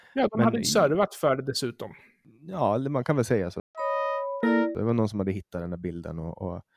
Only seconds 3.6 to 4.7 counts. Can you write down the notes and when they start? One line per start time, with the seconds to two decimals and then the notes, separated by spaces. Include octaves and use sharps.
3.78 C#5 D#5 B5
4.43 A#3 E4 A4 A#4 D5 A#6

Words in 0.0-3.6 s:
ja, de men, hade servat för det dessutom. Ja, man kan väl säga så.